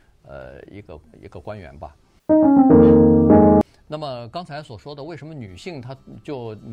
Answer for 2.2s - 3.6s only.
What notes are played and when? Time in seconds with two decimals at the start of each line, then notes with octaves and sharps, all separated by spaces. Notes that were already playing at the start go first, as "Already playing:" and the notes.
2.29 D#4
2.43 C#4
2.57 C4
2.69 F2 D#3 A#3
3.30 F2 D#3 G#3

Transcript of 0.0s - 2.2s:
呃一个一个官员吧。